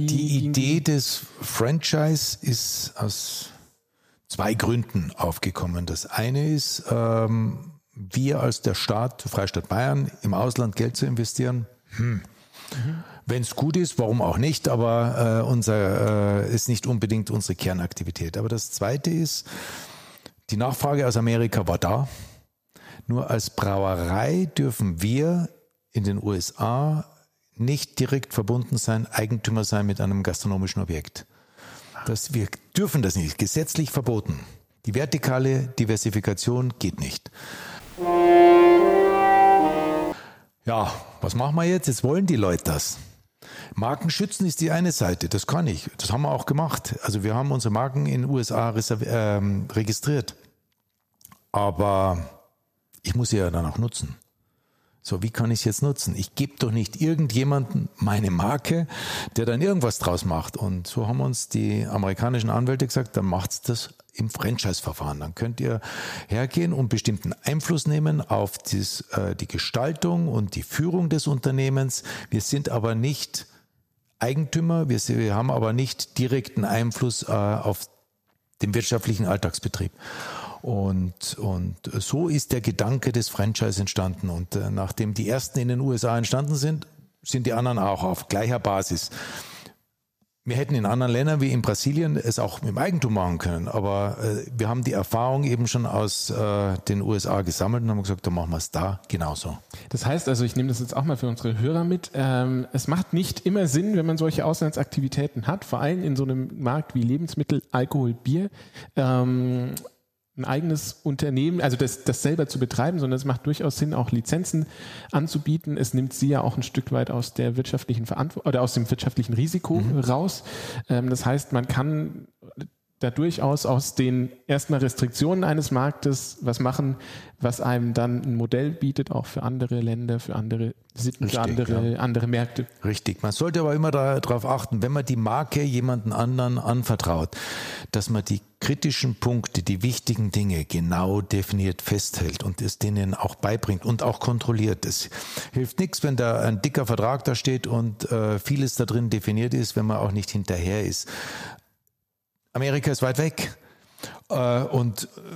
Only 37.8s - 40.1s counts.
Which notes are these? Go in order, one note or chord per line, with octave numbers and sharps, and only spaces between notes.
A2 F3 G3 F4
G3 G4
A2 D#3 F3 D#4